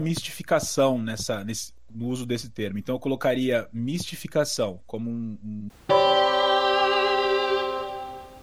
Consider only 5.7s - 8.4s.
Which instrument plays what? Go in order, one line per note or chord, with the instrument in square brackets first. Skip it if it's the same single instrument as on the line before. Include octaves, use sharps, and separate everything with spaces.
[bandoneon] C4 [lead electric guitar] G4 [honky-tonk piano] C#5 D5 B5